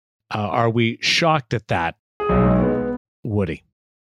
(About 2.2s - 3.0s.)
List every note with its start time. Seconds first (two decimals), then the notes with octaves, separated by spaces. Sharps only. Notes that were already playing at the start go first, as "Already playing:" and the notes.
Already playing: G#4
2.29 B1
2.44 G#3
2.60 B3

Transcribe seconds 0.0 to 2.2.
Uh, are we shocked at that,